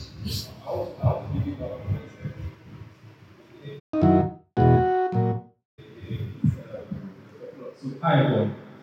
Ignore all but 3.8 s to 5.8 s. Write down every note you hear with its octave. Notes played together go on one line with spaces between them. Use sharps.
D#4
F#2 D#3 F#3 E4
E2 B2 G#3 F#4
A#2 F#3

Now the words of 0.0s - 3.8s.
How, how did you get about